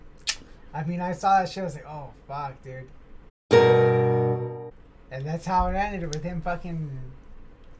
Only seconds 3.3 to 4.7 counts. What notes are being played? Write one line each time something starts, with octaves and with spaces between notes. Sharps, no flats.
G2 B2 A#4